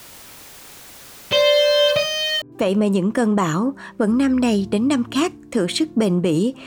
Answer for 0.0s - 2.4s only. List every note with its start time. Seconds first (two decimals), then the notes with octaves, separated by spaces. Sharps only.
1.32 C5 D5
1.96 D#5